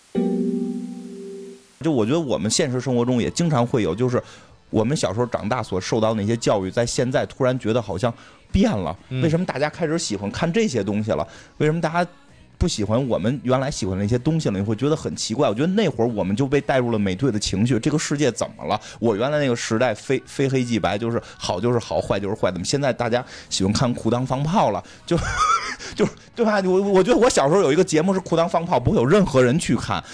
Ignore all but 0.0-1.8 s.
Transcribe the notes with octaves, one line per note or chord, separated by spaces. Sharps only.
F#3 G#3 A#3 B3 G4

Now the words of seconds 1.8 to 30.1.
就我觉得我们现实生活中也经常会有，就是。我们小时候长大所受到那些教育，在现在突然觉得好像变了。为什么大家开始喜欢看这些东西了？为什么大家不喜欢我们原来喜欢的那些东西了？你会觉得很奇怪。我觉得那会儿我们就被带入了美队的情绪。这个世界怎么了？我原来那个时代非非黑即白，就是好就是好，坏就是坏。怎么现在大家喜欢看裤裆放炮了？就就对吧？我我觉得我小时候有一个节目是裤裆放炮，不会有任何人去看。